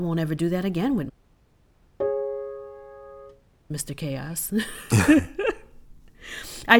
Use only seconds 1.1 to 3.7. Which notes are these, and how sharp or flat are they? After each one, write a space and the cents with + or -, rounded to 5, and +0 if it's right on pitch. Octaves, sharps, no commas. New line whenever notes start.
G#4 -10 C#5 -20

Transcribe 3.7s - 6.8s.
Mr. Chaos. I